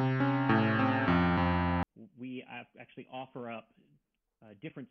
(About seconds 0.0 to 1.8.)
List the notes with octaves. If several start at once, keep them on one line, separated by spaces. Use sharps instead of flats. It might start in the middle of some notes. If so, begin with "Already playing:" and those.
Already playing: C3
C#4
A2
C4
F2
F2